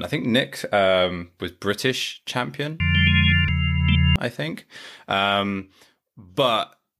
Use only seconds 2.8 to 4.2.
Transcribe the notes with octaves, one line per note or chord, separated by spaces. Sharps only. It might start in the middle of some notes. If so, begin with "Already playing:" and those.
Already playing: F2 D3 F3
G3
G#3
E2 C#3 F3
G3 A3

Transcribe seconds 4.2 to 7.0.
I think, um, but